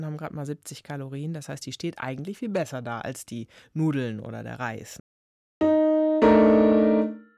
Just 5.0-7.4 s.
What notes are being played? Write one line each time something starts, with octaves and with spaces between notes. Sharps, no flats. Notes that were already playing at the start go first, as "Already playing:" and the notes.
D#4
A3 D4 D#4 A#4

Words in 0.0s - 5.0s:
haben gerade mal 70 Kalorien. Das heißt, die steht eigentlich viel besser da als die Nudeln oder der Reis.